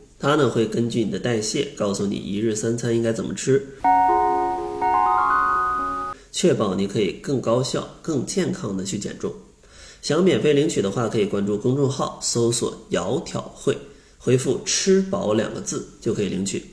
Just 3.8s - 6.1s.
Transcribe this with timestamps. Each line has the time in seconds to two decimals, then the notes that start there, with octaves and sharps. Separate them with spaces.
3.84 C#4 F#5 A#5
4.08 F4 G#4
4.32 C#4
4.58 F4 G#4
4.81 C#4 F#5 A#5
4.93 G#5 C6
5.06 F#4 C6 D#6
5.18 C#6 F6
5.30 C#4 D#6 F#6
5.55 F#4
5.79 C#4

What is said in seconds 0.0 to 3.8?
它呢会根据你的代谢，告诉你一日三餐应该怎么吃，